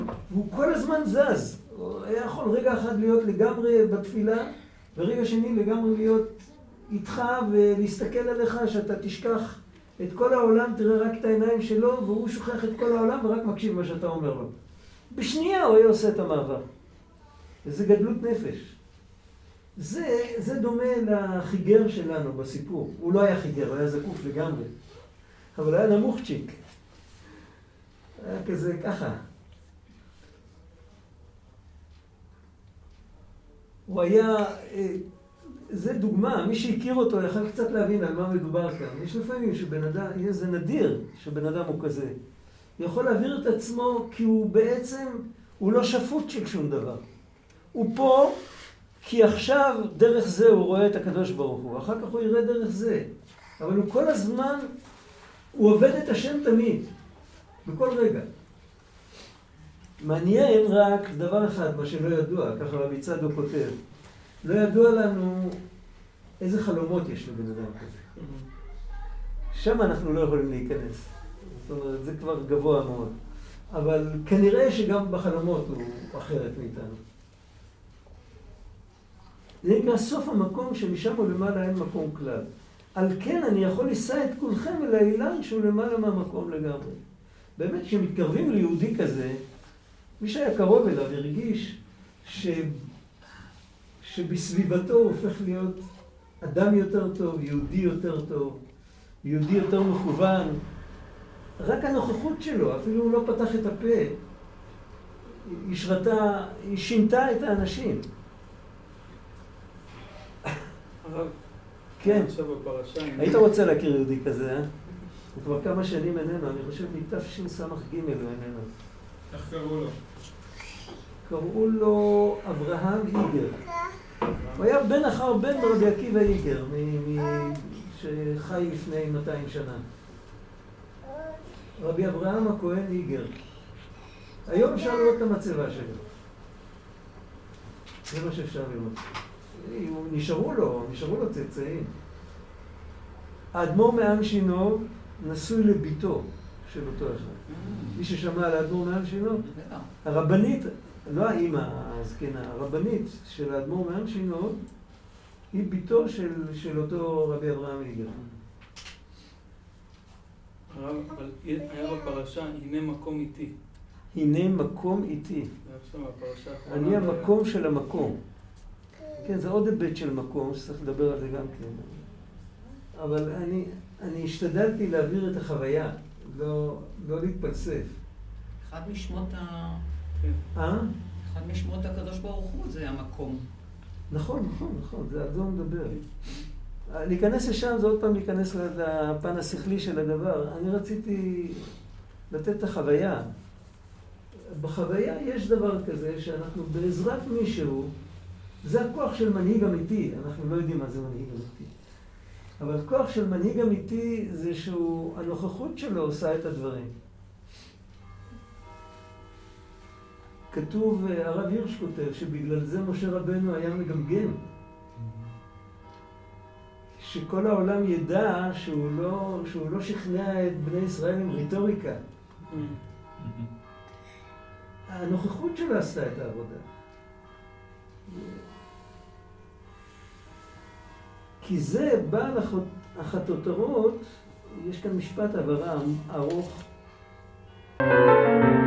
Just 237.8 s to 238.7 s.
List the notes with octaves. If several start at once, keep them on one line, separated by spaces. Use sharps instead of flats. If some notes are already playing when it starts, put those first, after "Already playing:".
Already playing: C3 C#4 C5
B2 B4
C#4 A4
A#3
C3